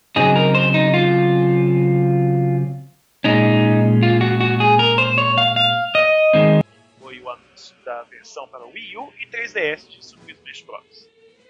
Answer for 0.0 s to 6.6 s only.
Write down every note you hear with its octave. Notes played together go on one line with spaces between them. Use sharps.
C#3 F#3 C4 D#4 G#4
A#4
C5
D#4
F4
A#2 G#3 C#4 D#4
F4
F#4
F#4
G#4
A#4
C5
C#5
F5
F5
D#5
D#3 G#3 C4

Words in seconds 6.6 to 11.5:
Foi o anúncio da versão para Wii U e 3DS de Super Smash Bros.